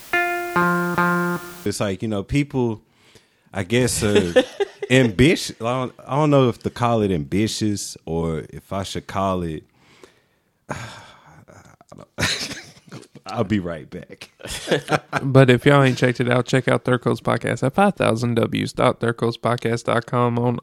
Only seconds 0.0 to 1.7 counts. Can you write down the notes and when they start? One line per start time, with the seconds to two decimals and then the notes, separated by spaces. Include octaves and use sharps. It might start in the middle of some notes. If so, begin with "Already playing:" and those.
0.13 F4
0.56 F3
0.98 F3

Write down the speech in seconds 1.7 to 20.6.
It's like you know, people. I guess uh, ambitious. I don't, I don't know if to call it ambitious or if I should call it. I'll be right back. But if y'all ain't checked it out, check out Third Coast Podcast at 5000ws.thirdcoastpodcast.com on